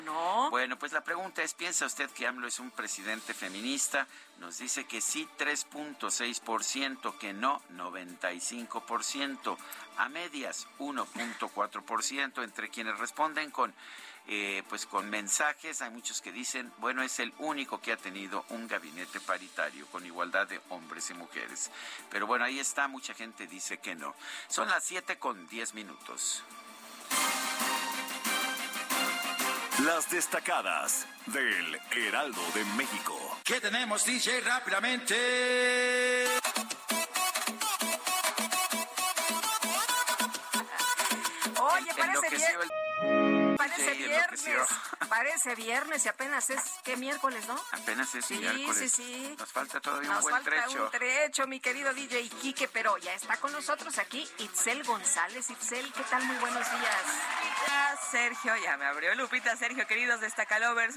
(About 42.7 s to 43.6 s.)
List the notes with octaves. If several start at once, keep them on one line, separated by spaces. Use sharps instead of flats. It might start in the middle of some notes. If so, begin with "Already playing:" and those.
Already playing: D#5
E3 G#3 C#4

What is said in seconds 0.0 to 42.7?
no. Bueno, pues la pregunta es, ¿piensa usted que AMLO es un presidente feminista? Nos dice que sí, 3.6%, que no, 95%, a medias, 1.4%, entre quienes responden con eh, pues con mensajes. Hay muchos que dicen, bueno, es el único que ha tenido un gabinete paritario con igualdad de hombres y mujeres. Pero bueno, ahí está, mucha gente dice que no. Son las 7 con 10 minutos. Las destacadas del Heraldo de México. ¿Qué tenemos, DJ? Rápidamente. Parece,